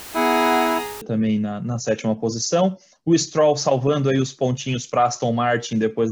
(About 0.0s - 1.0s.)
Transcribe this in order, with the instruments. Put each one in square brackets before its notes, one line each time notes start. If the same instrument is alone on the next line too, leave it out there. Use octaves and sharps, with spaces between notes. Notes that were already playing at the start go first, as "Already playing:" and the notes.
[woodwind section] B3 F#5 [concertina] E4 [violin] G#4 A#5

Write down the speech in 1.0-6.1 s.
também na, na sétima posição. O Stroll salvando aí os pontinhos para Aston Martin depois